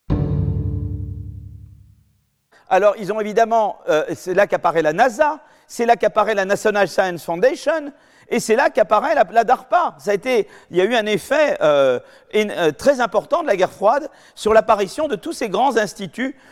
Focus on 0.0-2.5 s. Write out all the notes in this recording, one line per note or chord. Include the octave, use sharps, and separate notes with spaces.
G#1 C#2 F#2 D3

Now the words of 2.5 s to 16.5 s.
Alors, ils ont évidemment. Euh, c'est là qu'apparaît la NASA. C'est là qu'apparaît la National Science Foundation. Et c'est là qu'apparaît la, DARPA. Ça a été, il y a eu un effet euh, euh, très important de la guerre froide sur l'apparition de tous ces grands instituts